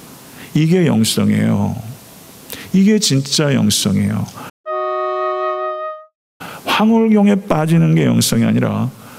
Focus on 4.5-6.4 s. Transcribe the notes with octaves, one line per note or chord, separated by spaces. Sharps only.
F#4 D#5